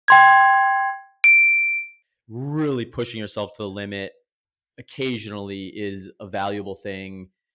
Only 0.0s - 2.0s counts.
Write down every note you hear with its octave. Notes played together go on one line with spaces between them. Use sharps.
G5 C6 G#6
D7